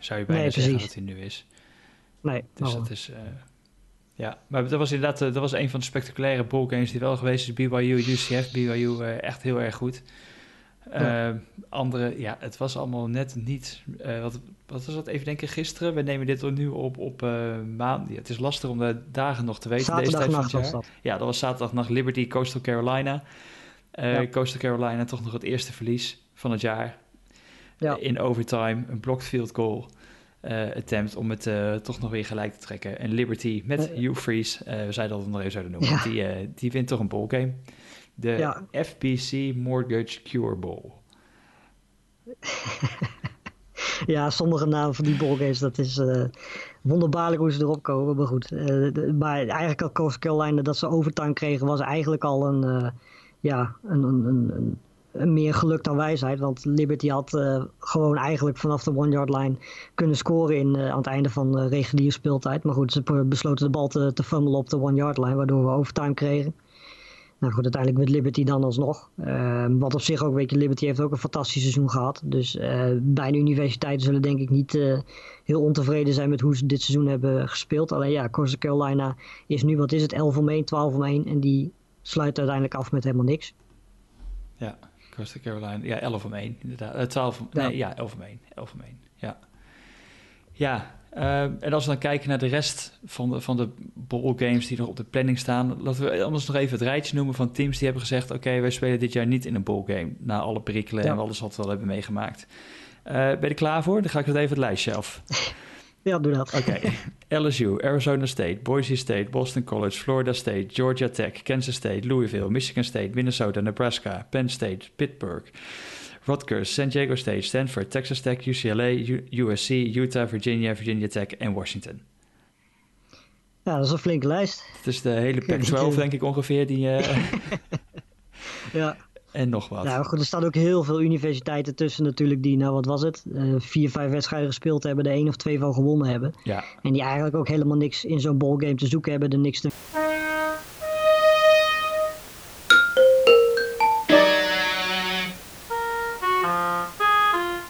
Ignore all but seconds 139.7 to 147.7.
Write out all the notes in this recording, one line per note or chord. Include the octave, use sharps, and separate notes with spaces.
D#4
D#5
F6
C5
A#4
G6
A5
F#3 D#4 D5
A#4
F#4
F3
G#4
F4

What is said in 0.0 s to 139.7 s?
Zou je bijna Nee, zeggen dat hij nu is. Nee, Dus nou, dat is. eh, ja, maar dat was inderdaad eh, dat was een van de spectaculaire ballgames die wel geweest is. BYU, UCF, BYU eh, echt heel erg goed. Ja. Eh, andere, ja, het was allemaal net niet. wat, wat was dat? Even denken, gisteren. We nemen dit nu op op maand. Ja, het is lastig om de dagen nog te weten. deze tijd van het Zaterdagnacht was dat. Ja, dat was zaterdagnacht Liberty, Coastal Carolina. Ja. Coastal Carolina toch nog het eerste verlies van het jaar. Ja. In overtime, een blocked field goal attempt om het eh, toch nog weer gelijk te trekken. En Liberty met Eh, Hugh Freeze, eh, we zeiden dat we nog even zouden noemen, Ja. die, eh, die wint toch een ballgame. De Ja. FBC Mortgage Cure Bowl. Ja, sommige namen van die ballgames, dat is eh, wonderbaarlijk hoe ze erop komen. Maar goed, eh, de- maar eigenlijk al Coastal Carolina dat ze overtime kregen, was eigenlijk al een, eh, ja, een, een, een meer geluk dan wijsheid. Want Liberty had eh, gewoon eigenlijk vanaf de one-yard line kunnen scoren in, eh, aan het einde van de reguliere speeltijd. Maar goed, ze besloten de bal te, te fummelen op de one-yard line, waardoor we overtime kregen. Nou goed, uiteindelijk met Liberty dan alsnog. Uh, wat op zich ook, weet je, Liberty heeft ook een fantastisch seizoen gehad. Dus uh, beide universiteiten zullen denk ik niet heel ontevreden zijn met hoe ze dit seizoen hebben gespeeld. Alleen ja, Coastal Carolina is nu, wat is het, 11 om 1, 12 om 1. En die sluit uiteindelijk af met helemaal niks. Ja, Coastal Carolina. Ja, 11 om 1 inderdaad. Uh, 12 om, ja. Nee, ja, 11 om 1. 11 om 1, ja. Ja, uh, en als we dan kijken naar de rest van de, van de ballgames die nog op de planning staan, laten we anders nog even het rijtje noemen van teams die hebben gezegd: Oké, okay, wij spelen dit jaar niet in een ballgame. Na alle perikelen ja. en alles wat we al hebben meegemaakt. Uh, ben je er klaar voor? Dan ga ik het even het lijstje af. Ja, doe dat. Oké. Okay. LSU, Arizona State, Boise State, Boston College, Florida State, Georgia Tech, Kansas State, Louisville, Michigan State, Minnesota, Nebraska, Penn State, Pittsburgh. Rutgers, San Diego State, Stanford, Texas Tech, UCLA, U USC, Utah, Virginia, Virginia Tech en Washington. Ja, dat is een flinke lijst. Het is de hele Pac-12 denk ik ongeveer. Die, uh... ja. En nog wat. Nou goed, er staan ook heel veel universiteiten tussen natuurlijk die, nou wat was het, uh, vier, vijf wedstrijden gespeeld hebben, er één of twee van gewonnen hebben. Ja. En die eigenlijk ook helemaal niks in zo'n ballgame te zoeken hebben, er niks te